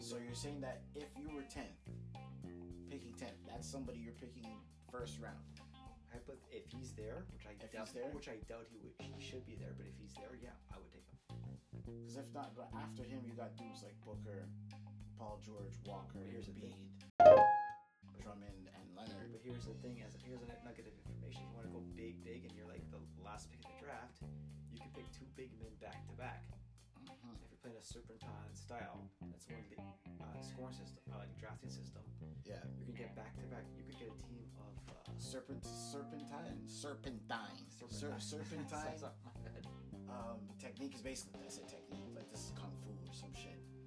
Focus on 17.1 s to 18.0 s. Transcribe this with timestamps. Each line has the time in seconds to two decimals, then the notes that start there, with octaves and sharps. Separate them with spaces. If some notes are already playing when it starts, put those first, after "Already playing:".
17.20 F5
17.25 D#5
17.31 C5
17.37 G#5